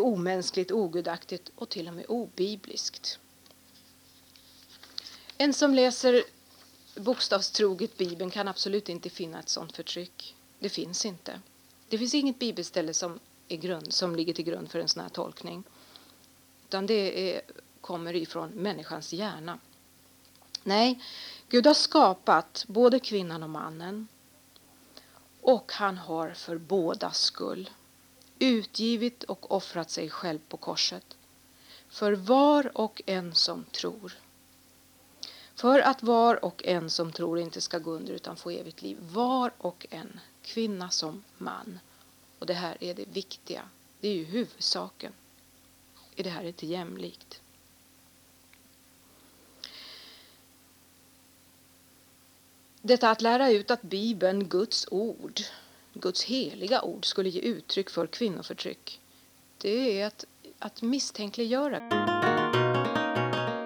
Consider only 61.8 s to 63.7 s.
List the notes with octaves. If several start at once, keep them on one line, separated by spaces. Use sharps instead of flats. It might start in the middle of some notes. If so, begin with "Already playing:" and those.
Already playing: A#3
G#2 F4
F4
D#3 A#3 F#4
F4
B2 D#4
C#4
A#3
D#4
B2 C#4
C#4 D#4
A#3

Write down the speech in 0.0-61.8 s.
omänskligt, ogudaktigt och till och med obibliskt. En som läser bokstavstroget Bibeln kan absolut inte finna ett sådant förtryck. Det finns inte. Det finns inget bibelställe som, är grund, som ligger till grund för en sån här tolkning. Utan det är, kommer ifrån människans hjärna. Nej, Gud har skapat både kvinnan och mannen och han har för bådas skull utgivit och offrat sig själv på korset för var och en som tror. För att var och en som tror inte ska gå under utan få evigt liv. Var och en, kvinna som man. Och det här är det viktiga. Det är ju huvudsaken. Är det här inte jämlikt? Detta att lära ut att Bibeln, Guds ord, Guds heliga ord, skulle ge uttryck för kvinnoförtryck, det är att, att misstänkliggöra